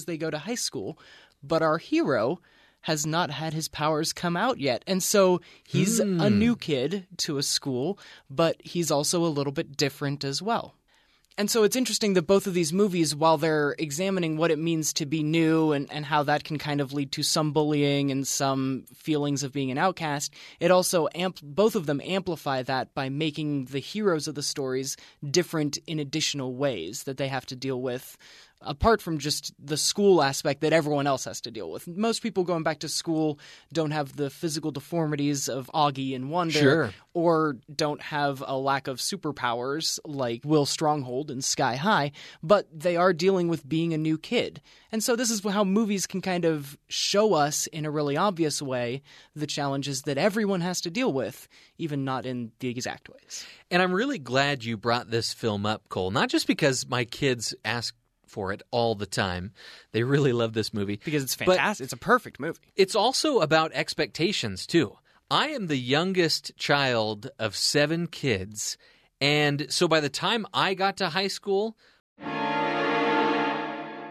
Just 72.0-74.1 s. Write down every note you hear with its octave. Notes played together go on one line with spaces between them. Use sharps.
D#3 A3 C#4 D4 F4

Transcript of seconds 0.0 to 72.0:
they go to high school. But our hero has not had his powers come out yet. And so he's mm. a hmm. new kid to a school, but he's also a little bit different as well. And so it's interesting that both of these movies, while they're examining what it means to be new and, and how that can kind of lead to some bullying and some feelings of being an outcast, it also both of them amplify that by making the heroes of the stories different in additional ways that they have to deal with apart from just the school aspect that everyone else has to deal with. Most people going back to school don't have the physical deformities of Auggie and Wonder, sure. or don't have a lack of superpowers like Will Stronghold and Sky High, but they are dealing with being a new kid. And so this is how movies can kind of show us in a really obvious way the challenges that everyone has to deal with, even not in the exact ways. And I'm really glad you brought this film up, Cole, not just because my kids ask for it all the time. They really love this movie because it's fantastic. But it's a perfect movie. It's also about expectations too. I am the youngest child of 7 kids, and so by the time I got to high school,